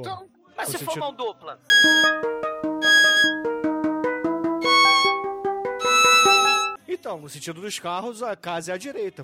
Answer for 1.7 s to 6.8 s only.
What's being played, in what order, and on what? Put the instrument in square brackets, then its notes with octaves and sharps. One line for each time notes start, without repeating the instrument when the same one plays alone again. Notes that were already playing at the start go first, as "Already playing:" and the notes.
Already playing: [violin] G#6
[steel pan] D#4
D#5
A#4
D#5
D#4
[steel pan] D#5 [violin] G#6
[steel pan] D#5
D#4
A#4
D#4
D#4
B4
E4
E4
[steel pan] B4 [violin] C#6
[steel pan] G5
G4
G4
G4
B4
[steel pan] B4 [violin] E6
[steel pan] B4
G4
G#5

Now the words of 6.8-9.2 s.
Então, no sentido dos carros, a casa é à direita.